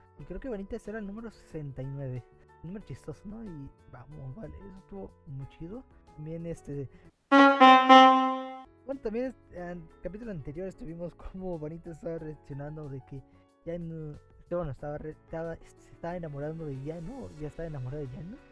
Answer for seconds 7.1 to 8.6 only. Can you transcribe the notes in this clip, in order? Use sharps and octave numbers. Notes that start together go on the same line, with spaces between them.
C#4
C4
C4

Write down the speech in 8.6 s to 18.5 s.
bueno, también en el capítulo anterior estuvimos como Bonita estaba reaccionando de que ya no. Bueno, estaba, estaba, se estaba enamorando de Yano, ya estaba enamorado de Yano.